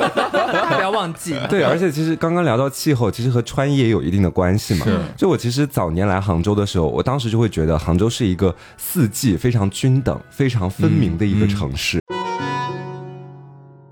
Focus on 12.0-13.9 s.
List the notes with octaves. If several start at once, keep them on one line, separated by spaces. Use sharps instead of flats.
F#3 B4
A#4
C#3 B3 B4
F#3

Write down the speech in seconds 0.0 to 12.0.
大家不要忘记。对，而且其实刚刚聊到气候，其实和穿衣也有一定的关系嘛。是。就我其实早年来杭州的时候，我当时就会觉得杭州是一个四季非常均等、非常分明的一个城市。